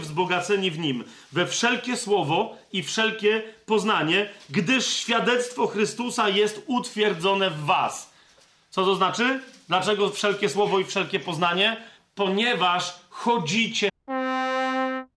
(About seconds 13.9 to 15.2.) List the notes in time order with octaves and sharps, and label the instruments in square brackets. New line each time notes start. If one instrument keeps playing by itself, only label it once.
[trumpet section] C4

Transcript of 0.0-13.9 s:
wzbogaceni w nim, we wszelkie słowo i wszelkie poznanie, gdyż świadectwo Chrystusa jest utwierdzone w was. Co to znaczy? Dlaczego wszelkie słowo i wszelkie poznanie? Ponieważ chodzicie